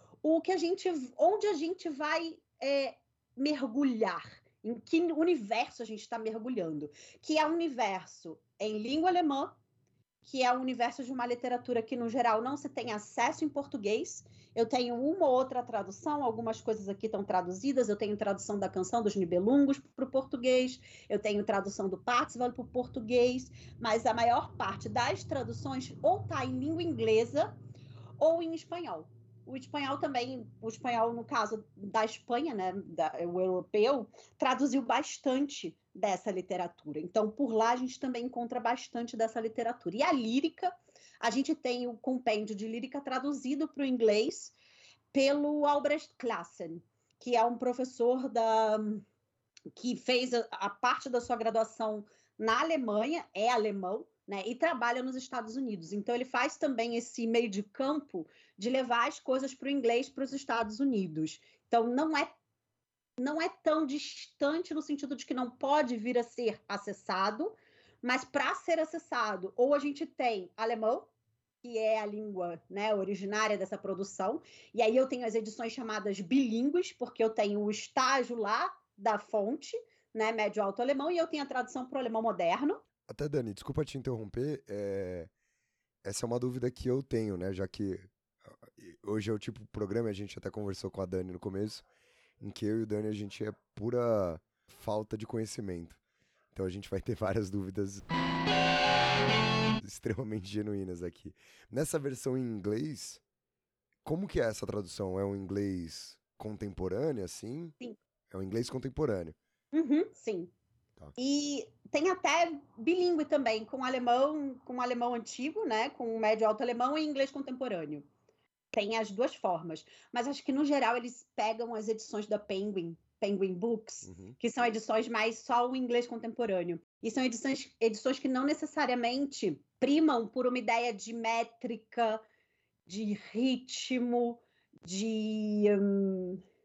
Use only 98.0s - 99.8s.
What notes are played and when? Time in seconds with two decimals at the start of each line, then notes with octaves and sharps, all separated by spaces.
98.11 E3 C4 B5
98.47 G#4 C5 D5 F#5
98.84 C3 F3 G#5
99.28 A3 A4